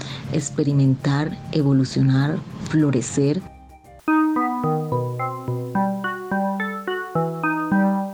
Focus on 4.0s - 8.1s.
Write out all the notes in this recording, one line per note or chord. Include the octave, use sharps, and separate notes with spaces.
D#4
B3
D#3
B2
C4
B2
G3
F#4
G3
A4
F#4
E3
D#4
G3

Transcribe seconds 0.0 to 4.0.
experimentar, evolucionar, florecer.